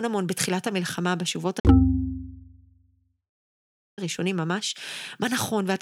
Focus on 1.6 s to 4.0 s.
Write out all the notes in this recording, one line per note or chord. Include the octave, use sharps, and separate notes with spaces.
C#2 F#2 C4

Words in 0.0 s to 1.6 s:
המון בתחילת המלחמה, בשבועות